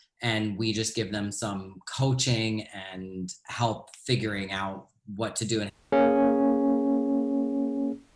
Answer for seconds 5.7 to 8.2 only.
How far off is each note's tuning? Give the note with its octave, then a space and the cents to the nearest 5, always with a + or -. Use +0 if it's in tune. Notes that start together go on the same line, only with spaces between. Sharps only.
A#3 +0 C#4 +0 G#4 +0